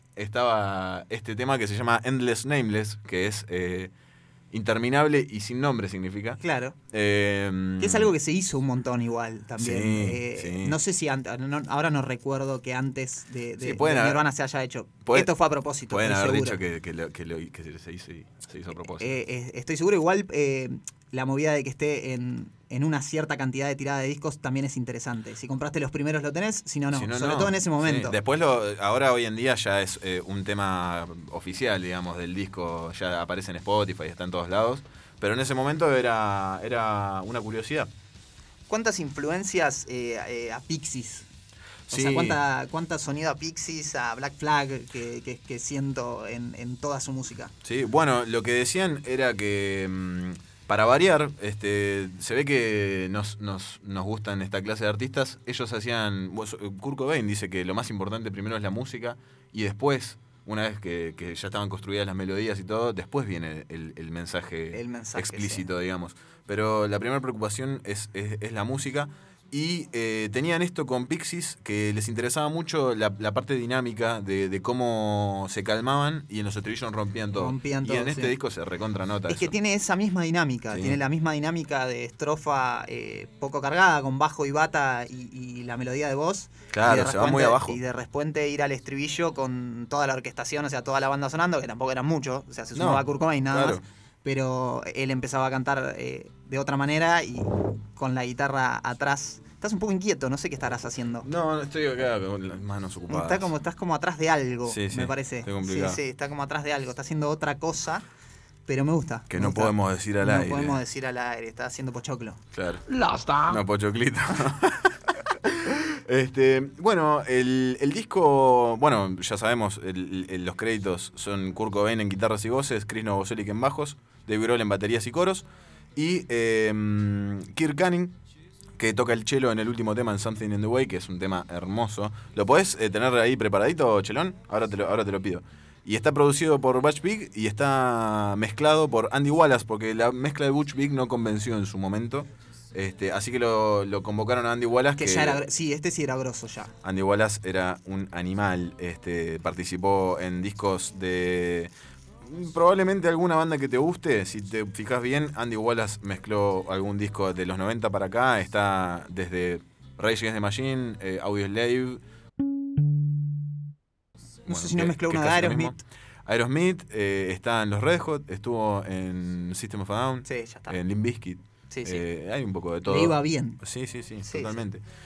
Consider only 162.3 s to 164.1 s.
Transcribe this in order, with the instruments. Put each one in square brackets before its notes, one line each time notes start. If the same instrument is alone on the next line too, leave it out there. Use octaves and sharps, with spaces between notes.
[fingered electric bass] C#4
D3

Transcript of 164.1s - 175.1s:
No sé si no mezcló uno de. Aerosmith. Aerosmith eh, está en los Red Hot, estuvo en System of a Down, Sí, ya está. en Limp Bizkit. Sí, sí. Eh, hay un poco de todo. Le iba bien. Sí, sí, sí, Sí, totalmente.